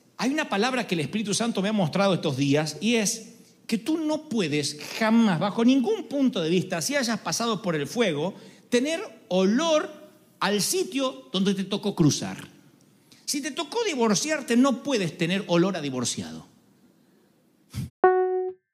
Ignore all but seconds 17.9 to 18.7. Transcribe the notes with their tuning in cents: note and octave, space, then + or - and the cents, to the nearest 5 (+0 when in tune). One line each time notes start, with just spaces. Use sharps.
F#4 +0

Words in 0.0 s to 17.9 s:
hay una palabra que el Espíritu Santo me ha mostrado estos días y es que tú no puedes jamás, bajo ningún punto de vista, si hayas pasado por el fuego, tener olor al sitio donde te tocó cruzar. Si te tocó divorciarte, no puedes tener olor a divorciado.